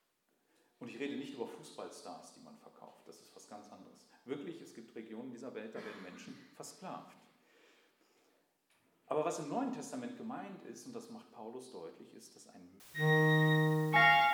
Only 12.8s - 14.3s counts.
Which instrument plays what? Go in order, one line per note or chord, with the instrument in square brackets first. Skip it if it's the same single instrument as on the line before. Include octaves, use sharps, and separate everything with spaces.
[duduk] D#3 [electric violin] A#6
[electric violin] F5 C#6 [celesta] G#5 A#6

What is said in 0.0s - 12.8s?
Und ich rede nicht über Fußballstars, die man verkauft. Das ist was ganz anderes. Wirklich, es gibt Regionen dieser Welt, da werden Menschen versklavt. Aber was im Neuen Testament gemeint ist, und das macht Paulus deutlich, ist, dass ein